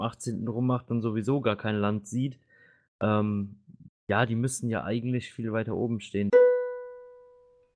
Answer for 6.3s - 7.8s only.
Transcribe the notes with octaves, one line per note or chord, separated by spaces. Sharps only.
B4